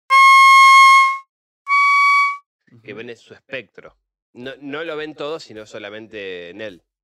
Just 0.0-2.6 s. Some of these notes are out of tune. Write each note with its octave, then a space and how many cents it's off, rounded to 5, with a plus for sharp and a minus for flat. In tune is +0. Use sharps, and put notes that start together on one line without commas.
C#6 -45
C#6 +35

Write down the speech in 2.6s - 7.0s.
que ven en su espectro. No, no lo ven todos, sino solamente en él.